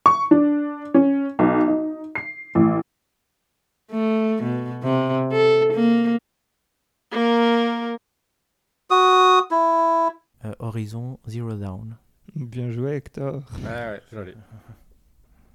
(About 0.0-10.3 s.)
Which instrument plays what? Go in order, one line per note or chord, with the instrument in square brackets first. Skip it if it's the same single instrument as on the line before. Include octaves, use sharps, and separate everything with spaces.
[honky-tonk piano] C#6
D4
C#4
B1
D#4
C7
A1
[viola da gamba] A3
B2
C3
A4
A#3
[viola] A#3 A#4
[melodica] F#4 D#6
E4